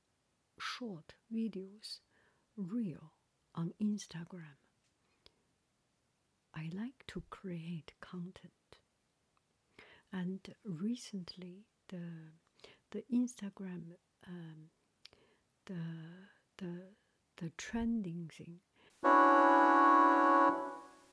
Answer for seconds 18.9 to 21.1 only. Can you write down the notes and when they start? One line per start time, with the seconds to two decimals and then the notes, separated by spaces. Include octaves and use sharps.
19.04 C#4 D4 E4 F#4 B4 C#5